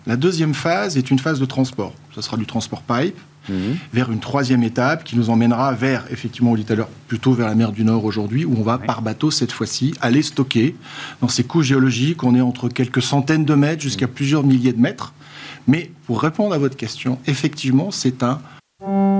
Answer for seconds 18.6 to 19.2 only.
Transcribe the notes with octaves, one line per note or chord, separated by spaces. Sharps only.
G3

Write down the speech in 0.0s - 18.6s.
La deuxième phase est une phase de transport. Ce sera du transport pipe mmh. vers une troisième étape qui nous emmènera vers, effectivement, on dit tout à l'heure, plutôt vers la mer du Nord aujourd'hui, où on va par bateau cette fois-ci aller stocker dans ces couches géologiques. On est entre quelques centaines de mètres jusqu'à mmh. plusieurs milliers de mètres. Mais pour répondre à votre question, effectivement, c'est un